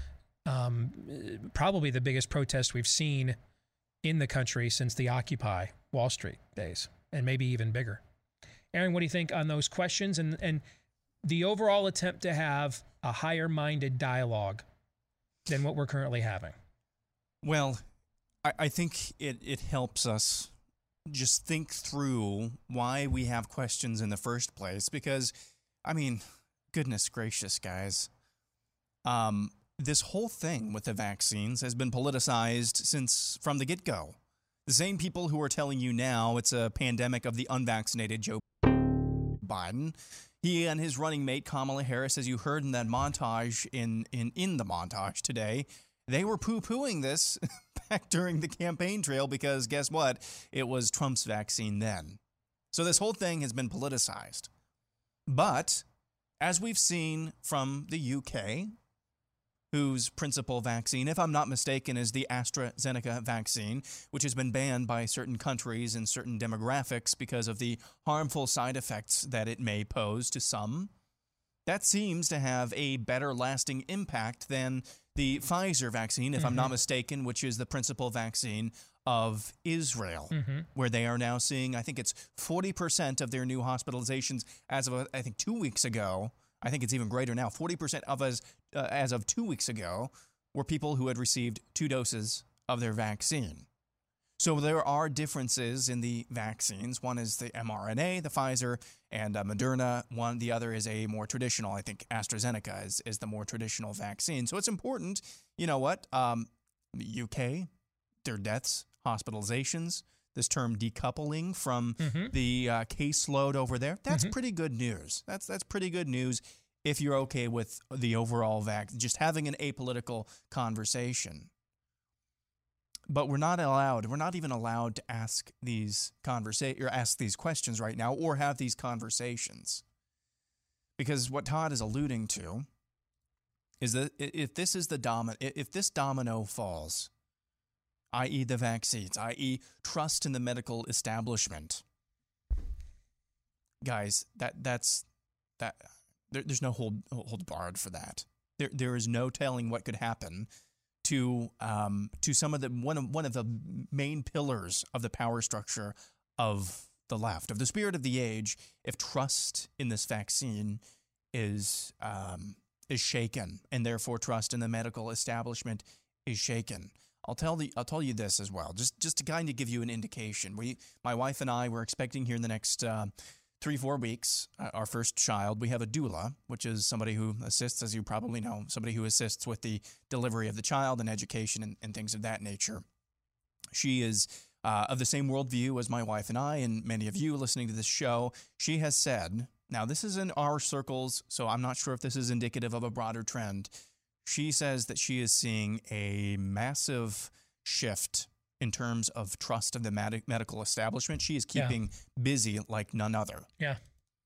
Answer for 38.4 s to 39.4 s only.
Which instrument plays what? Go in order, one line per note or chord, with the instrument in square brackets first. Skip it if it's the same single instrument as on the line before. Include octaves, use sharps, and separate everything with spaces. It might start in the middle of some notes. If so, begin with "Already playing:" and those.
[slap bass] D1 C4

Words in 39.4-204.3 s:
Biden. He and his running mate Kamala Harris, as you heard in that montage in in, in the montage today, they were poo-pooing this back during the campaign trail because guess what? It was Trump's vaccine then. So this whole thing has been politicized. But as we've seen from the UK, whose principal vaccine, if I'm not mistaken, is the AstraZeneca vaccine, which has been banned by certain countries and certain demographics because of the harmful side effects that it may pose to some. That seems to have a better lasting impact than the Pfizer vaccine, if I'm not Mhm. mistaken, which is the principal vaccine of Israel, Mhm. where they are now seeing, I think it's 40% of their new hospitalizations as of, I think, two weeks ago. I think it's even greater now. 40% of us, uh, as of two weeks ago, were people who had received two doses of their vaccine. So there are differences in the vaccines. One is the mRNA, the Pfizer, and uh, Moderna. One, the other is a more traditional. I think AstraZeneca is, is the more traditional vaccine. So it's important. You know what? Um, UK, their deaths, hospitalizations. This term decoupling from Mhm. the uh, caseload over there. That's Mhm. pretty good news. That's that's pretty good news if you're okay with the overall vac. Just having an apolitical conversation but we're not allowed we're not even allowed to ask these conversa- or ask these questions right now or have these conversations. Because what todd is alluding to is that if this is the domin- i- if this domino falls i.e the vaccines i.e trust in the medical establishment guys that that's that there, there's no hold hold barred for that. There there is no telling what could happen to um, to some of the one of one of the main pillars of the power structure of the left of the spirit of the age. If trust in this vaccine is um, is shaken, and therefore trust in the medical establishment is shaken. I'll tell the I'll tell you this as well, just just to kind of give you an indication. We, my wife and I, were expecting here in the next uh, three four weeks uh, our first child. We have a doula, which is somebody who assists, as you probably know, somebody who assists with the delivery of the child and education and, and things of that nature. She is uh, of the same worldview as my wife and I, and many of you listening to this show. She has said, now this is in our circles, so I'm not sure if this is indicative of a broader trend. She says that she is seeing a massive shift in terms of trust of the med- medical establishment. She is Yeah. keeping busy like none other. Yeah.